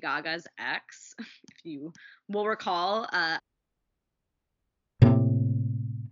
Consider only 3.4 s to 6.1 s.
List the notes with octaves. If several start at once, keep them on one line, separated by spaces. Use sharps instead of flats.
A2 C3 A#3